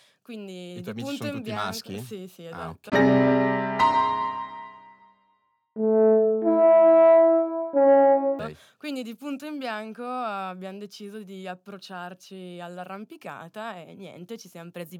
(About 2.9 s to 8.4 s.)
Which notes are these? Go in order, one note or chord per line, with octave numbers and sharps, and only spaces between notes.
C3 G3 G#4 A#6
A#5 C6 B6
A3
E4
C#4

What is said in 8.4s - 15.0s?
Ah, okay. Quindi di punto in bianco abbiamo deciso di approcciarci all'arrampicata e niente, ci siamo presi